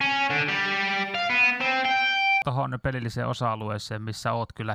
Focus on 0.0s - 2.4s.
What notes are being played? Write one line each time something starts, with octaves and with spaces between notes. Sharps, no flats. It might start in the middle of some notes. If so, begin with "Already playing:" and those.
C#4
D3
G3
F5
B3
C4
G5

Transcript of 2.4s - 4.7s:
tuohon pelilliseen osa-alueeseen, missä oot kyllä